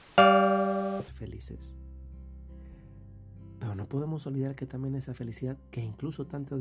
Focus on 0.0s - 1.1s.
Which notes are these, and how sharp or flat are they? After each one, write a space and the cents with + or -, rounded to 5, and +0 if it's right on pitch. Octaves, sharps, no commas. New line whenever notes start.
G3 +0 D5 -35 F5 +0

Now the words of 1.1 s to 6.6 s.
felices. Pero no podemos olvidar que también esa felicidad que incluso tantas